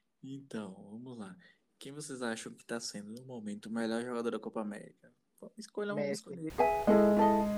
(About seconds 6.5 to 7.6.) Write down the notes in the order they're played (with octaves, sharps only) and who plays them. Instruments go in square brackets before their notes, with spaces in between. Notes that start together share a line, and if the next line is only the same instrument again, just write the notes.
[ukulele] G#4 B4 E5 G#5
[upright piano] G#3 [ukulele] E4 A4 D#5
[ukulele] E4 A4 D#5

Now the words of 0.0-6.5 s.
Então, vamos lá. Quem vocês acham que tá sendo, no momento, o melhor jogador da Copa América? Vamos escolher um Messi.